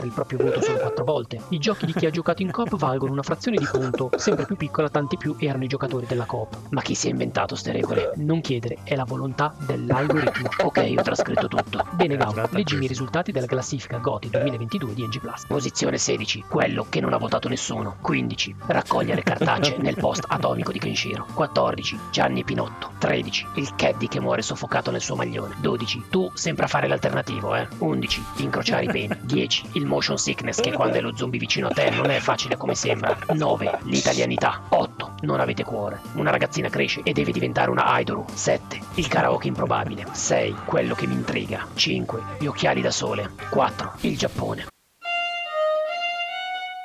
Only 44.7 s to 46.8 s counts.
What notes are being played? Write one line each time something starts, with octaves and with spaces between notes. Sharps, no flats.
F5
D#5
F5
F#5